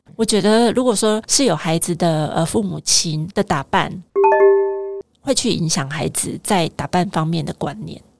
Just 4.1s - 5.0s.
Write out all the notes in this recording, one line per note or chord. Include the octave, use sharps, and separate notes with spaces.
G4
A5
D#5
G4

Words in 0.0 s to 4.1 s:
我觉得，如果说是有孩子的呃父母亲的打扮，